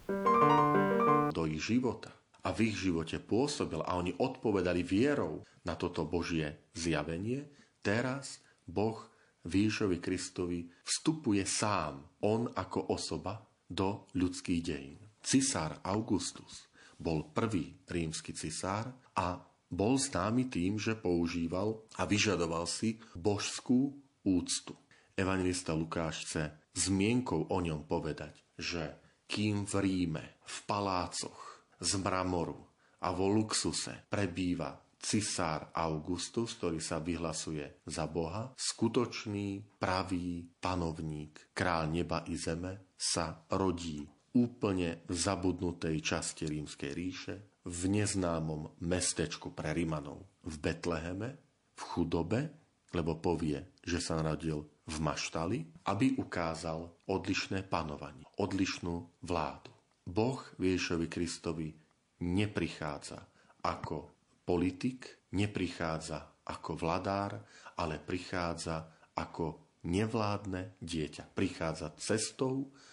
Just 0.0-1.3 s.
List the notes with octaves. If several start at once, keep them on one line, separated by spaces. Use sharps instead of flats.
G3
A#3 C6
D6
D3 C6
A#5
D3 C6
G3
A#3
D6
D3 C6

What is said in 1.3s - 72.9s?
do ich života a v ich živote pôsobil a oni odpovedali vierou na toto Božie zjavenie, teraz Boh Výšovi Kristovi vstupuje sám, on ako osoba, do ľudských dejín. Cisár Augustus bol prvý rímsky cisár a bol známy tým, že používal a vyžadoval si božskú úctu. Evangelista Lukáš chce zmienkou o ňom povedať, že kým v Ríme, v palácoch, z mramoru a vo luxuse prebýva cisár Augustus, ktorý sa vyhlasuje za Boha, skutočný, pravý panovník, král neba i zeme, sa rodí úplne zabudnutej časti rímskej ríše, v neznámom mestečku pre Rimanov, v Betleheme, v chudobe, lebo povie, že sa narodil v maštali, aby ukázal odlišné panovanie, odlišnú vládu. Boh Ježišovi Kristovi neprichádza ako politik, neprichádza ako vladár, ale prichádza ako nevládne dieťa. Prichádza cestou,